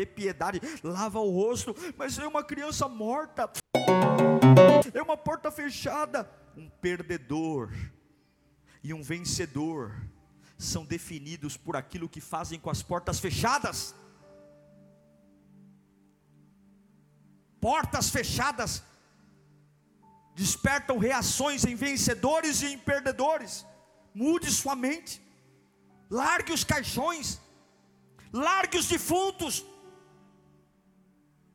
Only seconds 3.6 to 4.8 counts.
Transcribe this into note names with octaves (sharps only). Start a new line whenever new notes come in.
F#5
F#3
D2
D#2
C3
F#3
D4